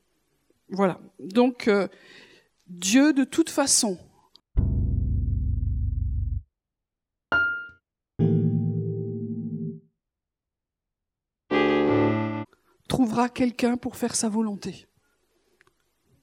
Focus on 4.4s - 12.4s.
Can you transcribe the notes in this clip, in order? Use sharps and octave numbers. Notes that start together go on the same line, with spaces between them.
G1 C#2 F#2 B2
F6
A2 D#3 E3 A3 A#3 G4
D2 G4 G#4
A2 D4